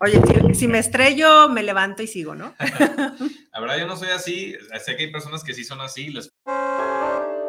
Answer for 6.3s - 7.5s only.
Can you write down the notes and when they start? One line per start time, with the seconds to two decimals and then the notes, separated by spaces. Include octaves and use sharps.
6.47 C#4 C5
6.78 A3 G4 G#5
7.00 D4 D#4 A5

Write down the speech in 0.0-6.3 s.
Oye, si, me estrello, me levanto y sigo, ¿no? La verdad, yo no soy así, sé que hay personas que sí son así, les